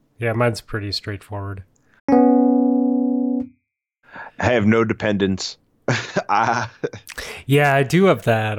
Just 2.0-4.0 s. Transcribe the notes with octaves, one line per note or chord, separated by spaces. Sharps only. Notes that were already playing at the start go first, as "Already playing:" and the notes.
B3 C#4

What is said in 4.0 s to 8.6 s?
I have no dependents. Ah, Yeah, I do have that.